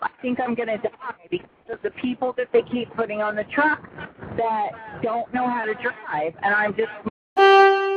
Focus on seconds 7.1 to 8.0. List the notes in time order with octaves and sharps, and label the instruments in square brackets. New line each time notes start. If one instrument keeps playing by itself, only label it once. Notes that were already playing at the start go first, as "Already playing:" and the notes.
[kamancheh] G4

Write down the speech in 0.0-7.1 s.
I think I'm going to die because of the people that they keep putting on the truck that don't know how to drive. And I'm just,